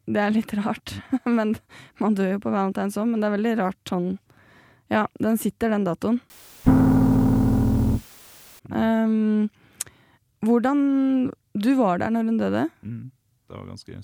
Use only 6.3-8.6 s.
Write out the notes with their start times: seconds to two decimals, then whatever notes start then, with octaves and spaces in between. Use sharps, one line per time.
6.66 E1 E2 A2 C4